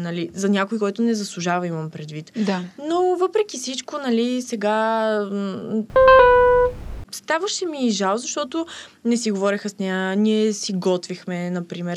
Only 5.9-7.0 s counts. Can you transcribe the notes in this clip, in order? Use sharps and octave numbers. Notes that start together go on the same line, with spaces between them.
C5
C5
B4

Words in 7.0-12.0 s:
ставаше ми и жал, защото не си говореха с нея, ние си готвихме, например,